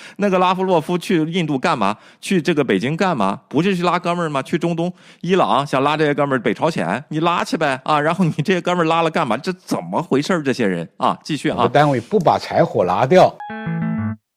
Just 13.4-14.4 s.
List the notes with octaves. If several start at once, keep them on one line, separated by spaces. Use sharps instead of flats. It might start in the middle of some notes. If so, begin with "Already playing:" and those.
Already playing: G#5
A3
E3
A3
G#2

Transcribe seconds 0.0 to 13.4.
那个拉夫洛夫去印度干嘛？去这个北京干嘛？不是去拉哥们儿吗？去中东、伊朗想拉这些哥们儿，北朝鲜你拉去呗啊！然后你这些哥们儿拉了干嘛？这怎么回事这些人啊，继续啊！单位不把柴火拿掉，